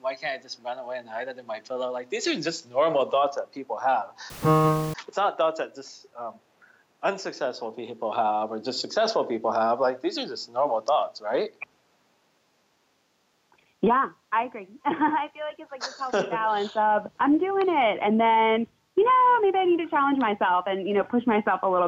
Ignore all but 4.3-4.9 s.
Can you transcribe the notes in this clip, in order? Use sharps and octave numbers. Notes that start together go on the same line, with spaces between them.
D#3